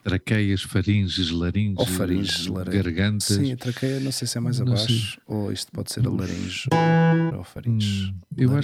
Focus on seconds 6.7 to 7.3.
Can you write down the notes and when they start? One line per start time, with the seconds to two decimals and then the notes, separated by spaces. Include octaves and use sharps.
6.71 E3